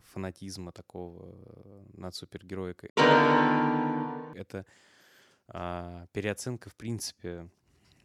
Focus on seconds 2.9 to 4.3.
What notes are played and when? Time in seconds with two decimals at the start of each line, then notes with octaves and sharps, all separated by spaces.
2.97 D3 D#3 B3 F4 A#4 B4